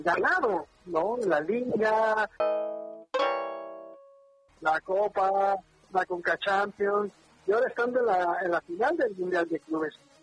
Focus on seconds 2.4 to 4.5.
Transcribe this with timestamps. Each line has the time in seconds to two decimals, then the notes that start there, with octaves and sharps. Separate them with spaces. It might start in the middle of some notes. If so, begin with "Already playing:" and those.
Already playing: E3 A3 D#5
3.14 C5
3.19 E3 G3 A#3 C#5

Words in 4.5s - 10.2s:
la Copa, la Conca Champions, y ahora están en la, en la final del Mundial de Clubes.